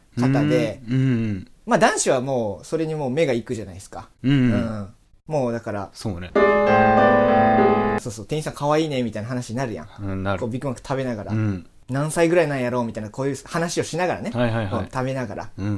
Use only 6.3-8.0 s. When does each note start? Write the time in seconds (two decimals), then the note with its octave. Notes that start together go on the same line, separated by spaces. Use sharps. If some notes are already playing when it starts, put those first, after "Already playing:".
6.35 G#3 D5
6.66 A2 C5
6.97 B3 D5
7.28 A2
7.58 G#3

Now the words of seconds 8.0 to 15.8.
そうそう、店員さん可愛いね、みたいな話になるやん。うんなる。こう、ビッグマック食べながら、うん。何歳ぐらいなんやろうみたいな、こういう話をしながらね、はいはいはい。食べながら、うん。